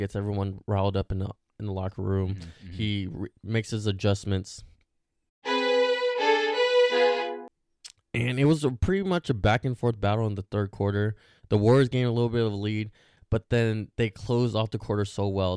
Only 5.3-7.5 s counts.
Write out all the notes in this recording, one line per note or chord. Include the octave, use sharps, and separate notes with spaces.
C4 G#4 B4
D4 G#4 A4
B4
B3 F4 G#4